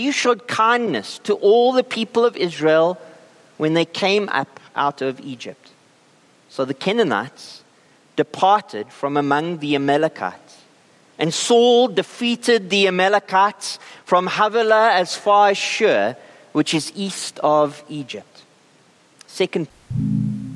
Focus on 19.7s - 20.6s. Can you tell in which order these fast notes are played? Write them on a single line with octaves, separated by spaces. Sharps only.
B2 D#3 G#3 C4